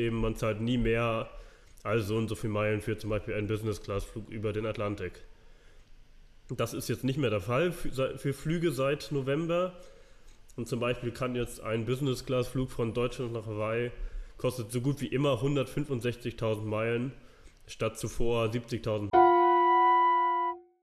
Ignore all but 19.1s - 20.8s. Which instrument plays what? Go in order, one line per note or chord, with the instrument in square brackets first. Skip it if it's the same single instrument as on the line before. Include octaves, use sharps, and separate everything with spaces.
[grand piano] F4 F#5 [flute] B5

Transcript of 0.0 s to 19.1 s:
eben, man zahlt nie mehr als so und so viele Meilen für zum Beispiel einen Business Class Flug über den Atlantik. Das ist jetzt nicht mehr der Fall für, für Flüge seit November. Und zum Beispiel kann jetzt ein Business-Class-Flug von Deutschland nach Hawaii kostet so gut wie immer 165.000 Meilen, statt zuvor 70.000